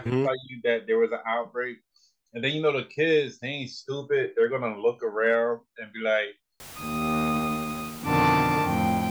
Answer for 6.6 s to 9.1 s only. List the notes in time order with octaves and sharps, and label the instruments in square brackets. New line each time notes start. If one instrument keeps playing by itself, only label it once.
[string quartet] D#2 D#6
F2 B2 D3 D#3 A5 D6
F2 A2 G5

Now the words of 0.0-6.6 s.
to tell you that there was an outbreak. And then you know the kids, they ain't stupid. They're gonna look around and be like,